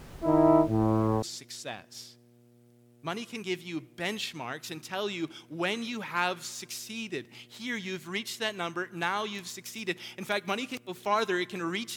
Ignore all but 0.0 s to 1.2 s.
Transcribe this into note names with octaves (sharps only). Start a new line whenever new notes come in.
D#3 D#4 E4
A2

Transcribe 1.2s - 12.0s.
success. Money can give you benchmarks and tell you when you have succeeded. Here, you've reached that number. Now you've succeeded. In fact, money can go farther. It can reach